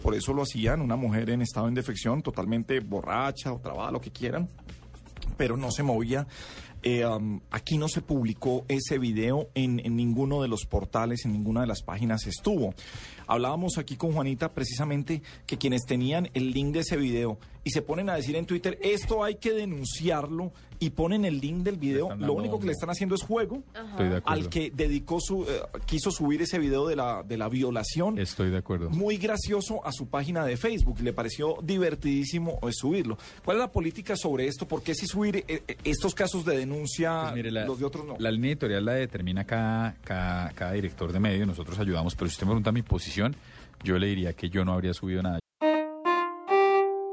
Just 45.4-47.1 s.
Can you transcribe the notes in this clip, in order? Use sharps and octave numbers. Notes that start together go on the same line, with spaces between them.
D#4
F4
G4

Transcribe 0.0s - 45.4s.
por eso lo hacían, una mujer en estado de indefección, totalmente borracha o trabada, lo que quieran pero no se movía. Eh, um, aquí no se publicó ese video en, en ninguno de los portales, en ninguna de las páginas estuvo. Hablábamos aquí con Juanita precisamente que quienes tenían el link de ese video y se ponen a decir en Twitter, esto hay que denunciarlo y ponen el link del video, lo único que le están haciendo es juego Estoy de acuerdo. al que dedicó su, eh, quiso subir ese video de la, de la violación Estoy de acuerdo. muy gracioso a su página de Facebook. Le pareció divertidísimo eh, subirlo. ¿Cuál es la política sobre esto? ¿Por qué si subir eh, eh, estos casos de denuncia, Pues mire, la, los de otros no? la línea editorial la determina cada, cada, cada director de medio, nosotros ayudamos, pero si usted me pregunta mi posición, yo le diría que yo no habría subido nada.